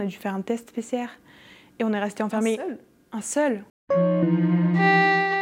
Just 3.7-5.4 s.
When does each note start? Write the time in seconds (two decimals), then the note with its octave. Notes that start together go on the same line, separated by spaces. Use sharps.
3.90 F3 D#4 C#5
4.23 E3
4.78 G4